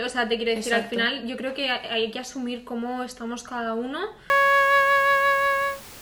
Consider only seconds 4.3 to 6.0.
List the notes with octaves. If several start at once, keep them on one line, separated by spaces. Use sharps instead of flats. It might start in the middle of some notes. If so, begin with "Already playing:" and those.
Already playing: C#5